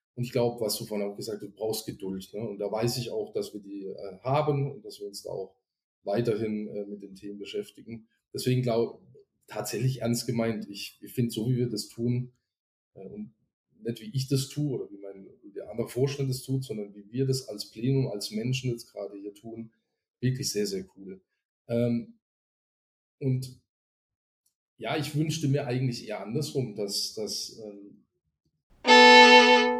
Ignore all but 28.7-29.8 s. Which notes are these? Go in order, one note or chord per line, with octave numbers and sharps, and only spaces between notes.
B3 A4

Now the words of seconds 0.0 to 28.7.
Und ich glaube, was du vorhin auch gesagt hast, du brauchst Geduld. Ne? Und da weiß ich auch, dass wir die äh, haben und dass wir uns da auch weiterhin äh, mit den Themen beschäftigen. Deswegen glaube tatsächlich ernst gemeint, ich, ich finde, so wie wir das tun, äh, und nicht wie ich das tue oder wie mein wie der andere Vorstand das tut, sondern wie wir das als Plenum, als Menschen jetzt gerade hier tun, wirklich sehr, sehr cool. Ähm, und ja, ich wünschte mir eigentlich eher andersrum, dass, dass ähm,